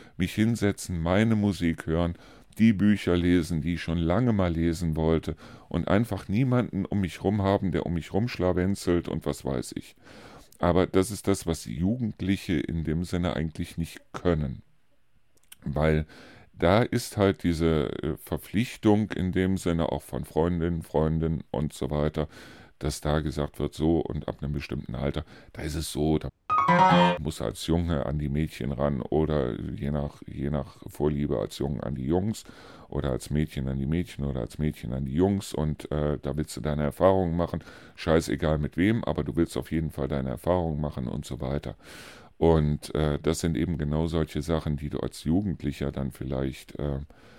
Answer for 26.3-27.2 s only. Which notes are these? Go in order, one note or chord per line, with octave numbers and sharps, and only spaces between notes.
D#6
C#6
F3 B5
F#3 A#5
F2 F3 G#5
A#5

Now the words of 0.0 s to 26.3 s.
Mich hinsetzen, meine Musik hören die Bücher lesen, die ich schon lange mal lesen wollte und einfach niemanden um mich rum haben, der um mich rumschlawenzelt und was weiß ich. Aber das ist das, was Jugendliche in dem Sinne eigentlich nicht können. Weil da ist halt diese äh, Verpflichtung in dem Sinne auch von Freundinnen, Freunden und so weiter, dass da gesagt wird, so und ab einem bestimmten Alter, da ist es so, da